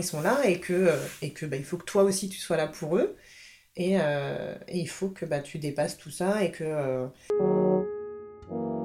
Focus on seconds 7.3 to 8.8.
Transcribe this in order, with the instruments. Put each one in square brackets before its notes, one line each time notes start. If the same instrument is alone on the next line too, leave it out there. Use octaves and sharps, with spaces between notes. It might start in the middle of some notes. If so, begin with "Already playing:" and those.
Already playing: [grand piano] G#4
[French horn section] D#2 D#3 F#3
F#2 E3 A#3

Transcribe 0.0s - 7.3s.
sont là et que, euh, et que bah, il faut que toi aussi, tu sois là pour eux. Et, euh, il faut que bah, tu dépasses tout ça et que... Euh...